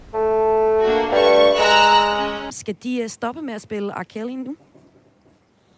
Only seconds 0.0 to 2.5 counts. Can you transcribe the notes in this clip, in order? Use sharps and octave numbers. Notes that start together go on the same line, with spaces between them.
A3
A#3 D4 F#4
G2 A3 C#6
G#3 A#5 E6 F#6
C#4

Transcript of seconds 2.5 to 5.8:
Skal de øh, stoppe med at spille R. Kelly nu?